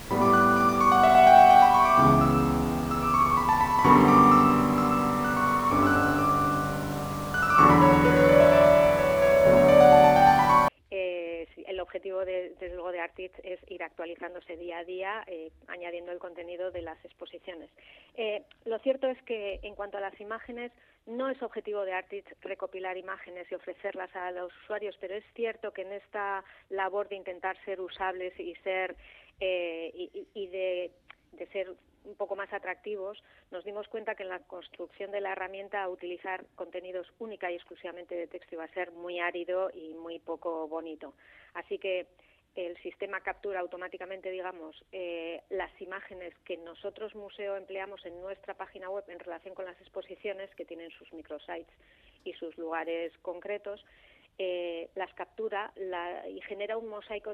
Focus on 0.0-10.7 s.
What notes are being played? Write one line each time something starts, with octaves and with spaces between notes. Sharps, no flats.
A2 G3 B3 B5
D6
F#6
D6
D6
C#6
F#5
E5
F#5
G5
F#5
G5
B5
C#6
D6
C#2 C#3 E3 B3 D6
E6
E6
D6
C#6
C#6
B5
A5
B5
B5
F#2 D3 G3 B3 C#6
D6
E6
E6
F#6
C#6
C#6
C#6
G1 G2 D3 G3 C#4 D6
E6
F#6
E6
D6
F#6
E6
D6
E2 D3 F#3 C#6
B5
C#5
C#5
B4
C#5
D5
E5
D5
C#5
C#5
D2 D3 F#3 B3 C#5
C#5
D5
F#5
A5
A5
G5
A5
B5
C#6